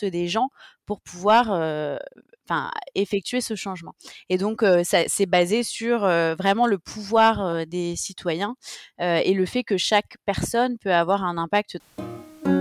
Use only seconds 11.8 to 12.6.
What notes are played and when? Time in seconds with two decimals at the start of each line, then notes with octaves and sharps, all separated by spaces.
11.98 A#2 D#4
12.45 F#3 C#4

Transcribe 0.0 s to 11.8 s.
des gens pour pouvoir, enfin, effectuer ce changement. Et donc, c'est basé sur vraiment le pouvoir des citoyens et le fait que chaque personne peut avoir un impact